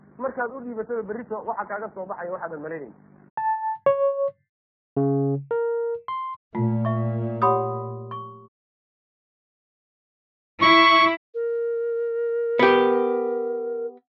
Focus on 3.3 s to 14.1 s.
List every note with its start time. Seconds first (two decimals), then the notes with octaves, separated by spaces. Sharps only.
3.37 A5
3.86 C#5
4.97 C#3
5.51 A#4
6.08 C6
6.55 A#2 A3 F4
6.85 E5 C#6
7.42 G4 C#5 F#5 B5 C6 D#6
8.11 C#6
10.62 E4 C#6
11.34 A#4
12.59 B3 G4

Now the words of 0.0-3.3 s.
Markaad u dhiibataba berrito waxaa kaaga soo baxaya waxaadan malaynayn